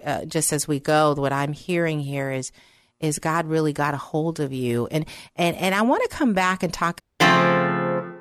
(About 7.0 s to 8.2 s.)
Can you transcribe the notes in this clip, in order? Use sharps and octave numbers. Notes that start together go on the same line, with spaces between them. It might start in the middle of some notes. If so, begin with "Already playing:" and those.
C#3 F3 A3 C4